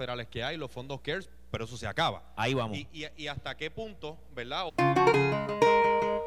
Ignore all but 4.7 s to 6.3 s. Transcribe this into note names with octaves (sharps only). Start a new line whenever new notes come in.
C#3 F4
F3 F#4
A#4
C#3 G#4
G#3
G#3
G#3 A#4
G#3
G#3